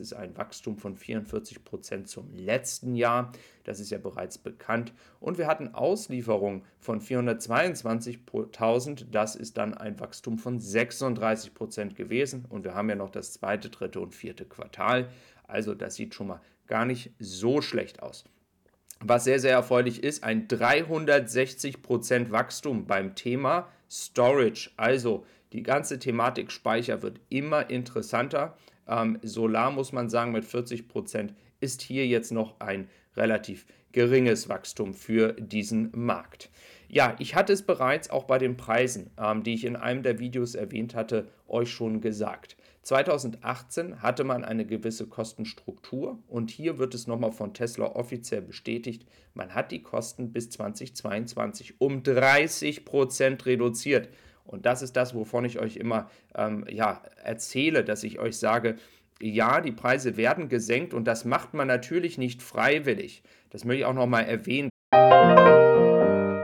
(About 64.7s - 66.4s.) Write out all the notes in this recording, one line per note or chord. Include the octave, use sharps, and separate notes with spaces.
C3 D#5 G5
C5 F5
F3 A#3
D#5
C5
C3 A#4 D#5
F3 A#3
G2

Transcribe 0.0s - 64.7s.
ist ein Wachstum von 44 Prozent zum letzten Jahr. Das ist ja bereits bekannt. Und wir hatten Auslieferungen von 422.000. Das ist dann ein Wachstum von 36 Prozent gewesen. Und wir haben ja noch das zweite, dritte und vierte Quartal. Also das sieht schon mal gar nicht so schlecht aus. Was sehr, sehr erfreulich ist, ein 360% Wachstum beim Thema Storage. Also die ganze Thematik Speicher wird immer interessanter. Ähm, Solar muss man sagen, mit 40% ist hier jetzt noch ein relativ geringes Wachstum für diesen Markt. Ja, ich hatte es bereits auch bei den Preisen, ähm, die ich in einem der Videos erwähnt hatte, euch schon gesagt. 2018 hatte man eine gewisse Kostenstruktur und hier wird es nochmal von Tesla offiziell bestätigt, man hat die Kosten bis 2022 um 30 Prozent reduziert. Und das ist das, wovon ich euch immer ähm, ja, erzähle, dass ich euch sage, ja, die Preise werden gesenkt und das macht man natürlich nicht freiwillig. Das möchte ich auch nochmal erwähnen,